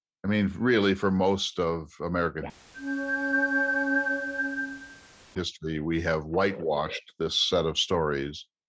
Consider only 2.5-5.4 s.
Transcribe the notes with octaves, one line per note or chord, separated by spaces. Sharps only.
C#4 G6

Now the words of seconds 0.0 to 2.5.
I mean, really, for most of American yeah.